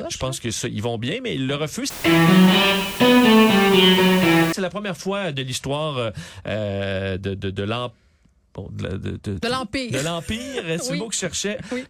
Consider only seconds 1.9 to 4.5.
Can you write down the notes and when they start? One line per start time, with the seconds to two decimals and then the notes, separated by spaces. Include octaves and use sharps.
2.06 E3
2.29 F#3
2.48 F#3
2.53 G3
3.01 B3
3.25 A3
3.50 G3
3.74 F#3
3.98 F#3
4.23 E3